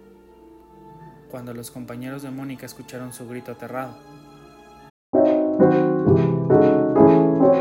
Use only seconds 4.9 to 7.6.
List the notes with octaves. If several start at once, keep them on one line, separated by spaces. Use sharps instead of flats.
C4 D#4 F#4 C#5 E5
D#3 F#3 C4 F#4 C5
C3 E3 G#3
C#3 G#3 D#4 F#4 A4
E3 A3 C#4 E4 G#4
C4 F#4 C#5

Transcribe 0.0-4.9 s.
Cuando los compañeros de Mónica escucharon su grito aterrado,